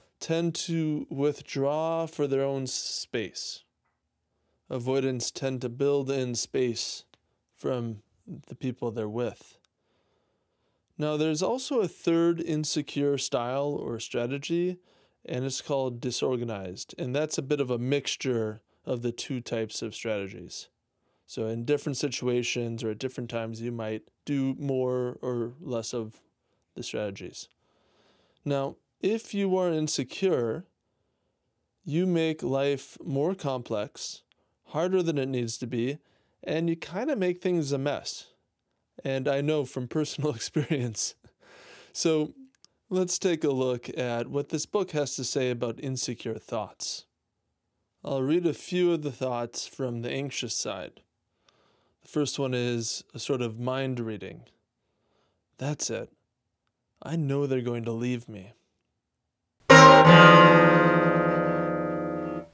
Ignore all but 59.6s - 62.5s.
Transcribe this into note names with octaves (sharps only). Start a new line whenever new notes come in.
D#2 C4 A#4
E2 D#3 F3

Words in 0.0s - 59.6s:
tend to withdraw for their own space. Avoidants tend to build in space from the people they're with. Now, there's also a third insecure style or strategy, and it's called disorganized. And that's a bit of a mixture of the two types of strategies. So, in different situations or at different times, you might do more or less of the strategies. Now, if you are insecure, you make life more complex, harder than it needs to be, and you kind of make things a mess. And I know from personal experience. So, let's take a look at what this book has to say about insecure thoughts. I'll read a few of the thoughts from the anxious side. The first one is a sort of mind reading. That's it. I know they're going to leave me.